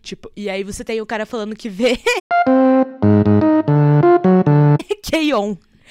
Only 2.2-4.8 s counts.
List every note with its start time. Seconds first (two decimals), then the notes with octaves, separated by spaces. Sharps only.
2.31 F5
2.47 C4
3.03 G#2
3.26 G#2
3.41 D#4
3.68 D3
4.03 F4
4.24 F#3
4.46 D3